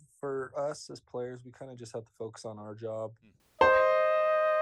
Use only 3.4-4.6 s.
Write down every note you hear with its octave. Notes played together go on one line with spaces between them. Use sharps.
C5 D#5